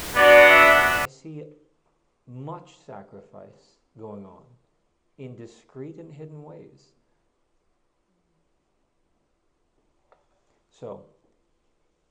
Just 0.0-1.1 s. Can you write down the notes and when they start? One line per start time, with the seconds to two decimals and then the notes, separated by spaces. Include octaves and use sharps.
0.15 B3 D4 F#4 D5
0.49 E5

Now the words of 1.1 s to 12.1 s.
see much sacrifice going on in discreet and hidden ways. So,